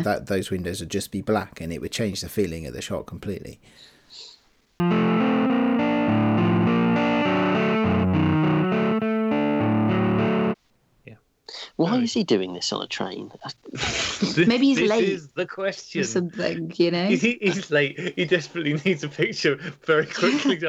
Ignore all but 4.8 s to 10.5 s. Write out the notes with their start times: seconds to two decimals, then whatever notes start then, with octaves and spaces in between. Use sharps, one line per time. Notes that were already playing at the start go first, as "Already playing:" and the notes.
Already playing: F3
4.91 A3
5.20 C4
5.50 A#3
5.79 D4
6.08 A2
6.38 F3
6.67 A#3
6.96 D4
7.25 F#3
7.55 A3
7.84 F#2
8.14 D#3
8.43 F#3
8.72 A3
9.02 A3
9.31 D4
9.60 A2
9.89 F#3
10.19 A3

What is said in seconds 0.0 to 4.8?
that those windows would just be black, and it would change the feeling of the shot completely.